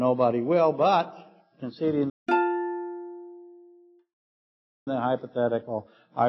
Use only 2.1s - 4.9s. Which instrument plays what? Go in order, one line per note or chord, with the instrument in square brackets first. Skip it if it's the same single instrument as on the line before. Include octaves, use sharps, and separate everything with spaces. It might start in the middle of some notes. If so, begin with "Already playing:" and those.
[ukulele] F4 A5